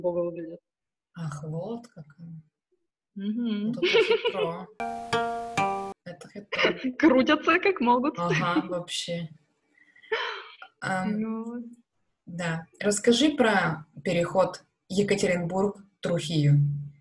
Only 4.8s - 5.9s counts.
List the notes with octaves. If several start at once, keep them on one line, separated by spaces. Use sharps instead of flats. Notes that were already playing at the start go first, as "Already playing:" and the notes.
Already playing: A#3 G5
A#3
G3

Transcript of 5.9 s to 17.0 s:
Это хитро. Крутятся как могут. Ага, вообще. Um, Да. Расскажи про переход Екатеринбург-Трухию.